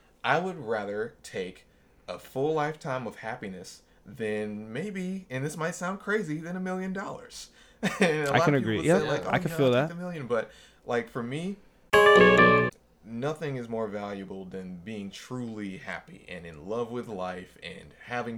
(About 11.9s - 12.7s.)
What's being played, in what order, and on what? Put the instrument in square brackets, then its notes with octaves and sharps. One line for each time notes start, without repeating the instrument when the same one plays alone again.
[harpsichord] G#3 [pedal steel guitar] C#5
[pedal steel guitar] D5
[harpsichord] B1 [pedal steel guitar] C#5
[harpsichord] B1 [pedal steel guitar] D5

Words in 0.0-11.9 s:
I would rather take a full lifetime of happiness than maybe, and this might sound crazy, than a million dollars. I I can agree. Yeah, like, I oh, can you know, feel I'll that. A million, but like for me,